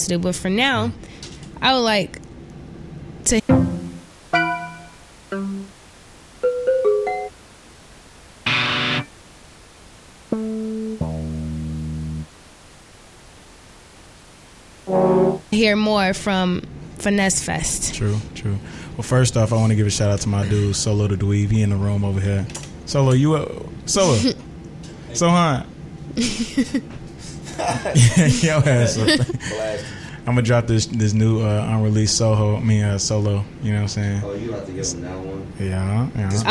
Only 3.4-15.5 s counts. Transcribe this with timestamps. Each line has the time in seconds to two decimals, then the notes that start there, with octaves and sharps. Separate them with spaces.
3.49 E2 G2 B2 E3 F3 C4
4.33 E3 F5 B5 F#6 D7
5.32 G3
6.43 B4
6.67 C5
6.85 G#4
7.07 F#5
8.47 B2 D3
10.32 A3
11.00 D#2
14.88 D#2 F#3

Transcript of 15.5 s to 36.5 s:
hear more from Finesse Fest. True, true. Well, first off, I want to give a shout out to my dude Solo the Dweeb. He in the room over here. Solo, you uh, Solo. so huh? Yo ass. up. I'm gonna drop this this new uh, unreleased Soho. I mean uh, solo. You know what I'm saying? Oh, you have to give him that one. Yeah, yeah.